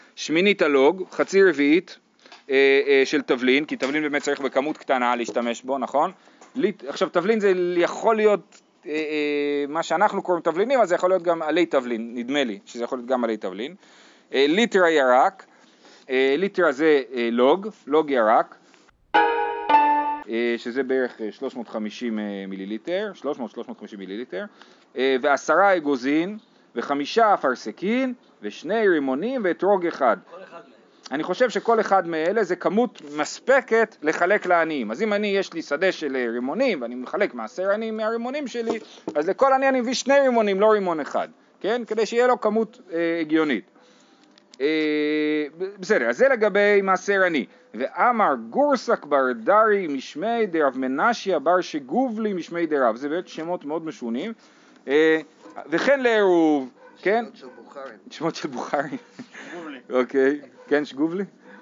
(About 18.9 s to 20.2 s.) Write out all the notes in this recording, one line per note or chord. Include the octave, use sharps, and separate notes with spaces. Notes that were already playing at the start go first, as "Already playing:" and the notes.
G#4 A#4 F#5 G#5
D4 A5